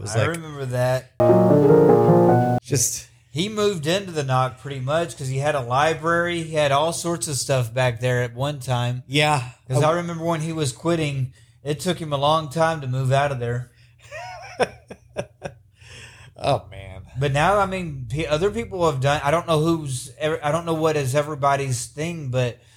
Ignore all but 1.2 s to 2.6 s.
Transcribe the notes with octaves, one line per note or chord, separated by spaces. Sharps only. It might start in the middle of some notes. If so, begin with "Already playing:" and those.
Already playing: A#2 D#5
F#3
D3 D5
G#4
F3 A#4
A#2 G#4
F3
B2 F#5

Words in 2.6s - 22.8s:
just He moved into the NOC pretty much because he had a library. He had all sorts of stuff back there at one time. yeah. Because oh. I remember when he was quitting, it took him a long time to move out of there. oh man. But now, I mean, other people have done. I don't know who's. I don't know what is everybody's thing, but